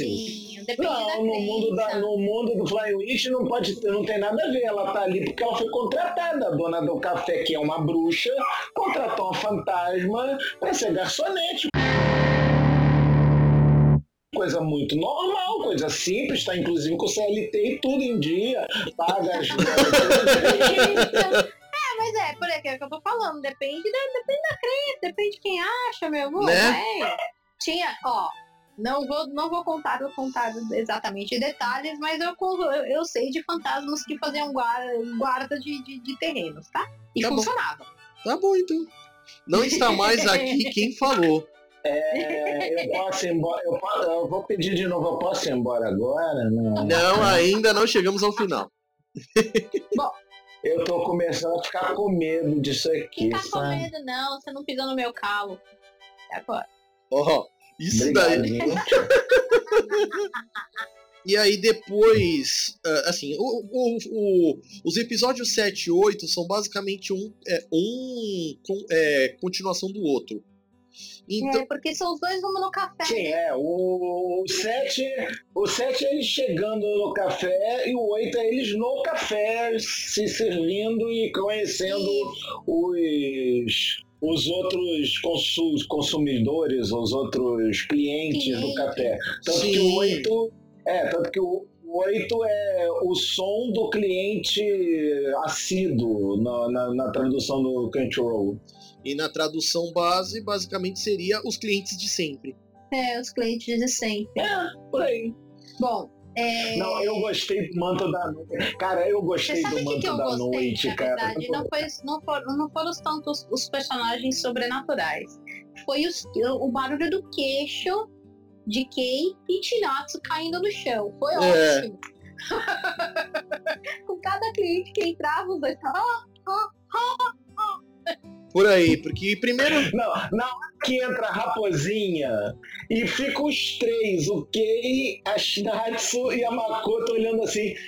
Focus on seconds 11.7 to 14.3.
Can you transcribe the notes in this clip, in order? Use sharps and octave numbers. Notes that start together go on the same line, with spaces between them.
D2 C4